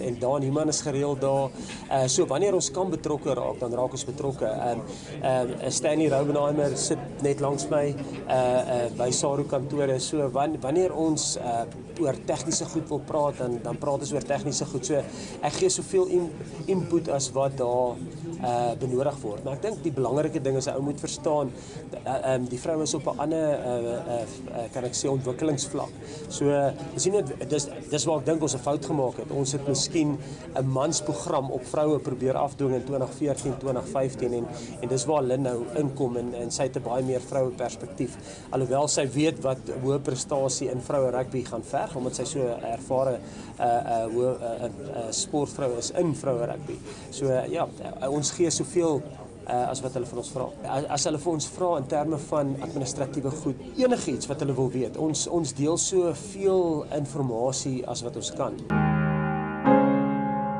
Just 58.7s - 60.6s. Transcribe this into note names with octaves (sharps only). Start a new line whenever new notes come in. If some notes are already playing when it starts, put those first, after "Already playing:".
Already playing: D#2 D#3 G#3
C#3 G#3 C#4 G#4 C5